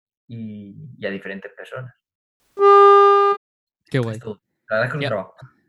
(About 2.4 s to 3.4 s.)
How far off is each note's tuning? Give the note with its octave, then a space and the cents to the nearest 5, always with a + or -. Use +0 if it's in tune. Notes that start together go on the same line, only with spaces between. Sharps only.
G4 +40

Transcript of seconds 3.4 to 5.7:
Qué guay. La verdad es que es un trabajo.